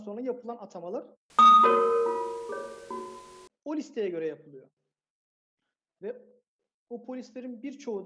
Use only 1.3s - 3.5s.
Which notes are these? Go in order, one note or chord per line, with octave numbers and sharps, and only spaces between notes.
D#6
F#4 A#4 C#5
F4
G#4 C#5
F#4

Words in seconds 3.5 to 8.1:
o listeye göre yapılıyor. Ve o polislerin birçoğu